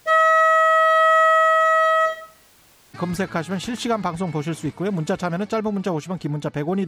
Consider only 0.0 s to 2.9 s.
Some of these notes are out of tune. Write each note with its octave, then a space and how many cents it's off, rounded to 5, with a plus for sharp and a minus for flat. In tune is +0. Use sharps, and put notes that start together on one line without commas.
E5 -45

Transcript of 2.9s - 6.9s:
검색하시면 실시간 방송 보실 수 있고요. 문자 참여는 짧은 문자 50원, 긴 문자 100원이